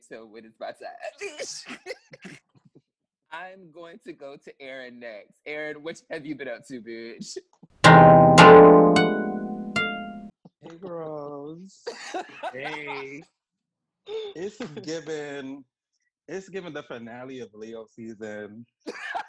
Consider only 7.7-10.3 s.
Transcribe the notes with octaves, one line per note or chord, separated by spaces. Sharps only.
E2 C3 G#3 D#4 F5
F3 G#3 A3 B3 D4 G4
F#5
F5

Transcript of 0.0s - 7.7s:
to when it's my time. I'm going to go to Aaron next. Aaron, what have you been up to, bitch?